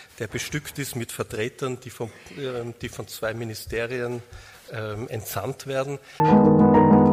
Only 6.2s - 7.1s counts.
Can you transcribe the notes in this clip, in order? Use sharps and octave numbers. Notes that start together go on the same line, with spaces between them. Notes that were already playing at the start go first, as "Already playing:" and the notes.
Already playing: D#3 A5
G#3 B3
D#3
G#3 B3
D#3 A#5
G#3 B3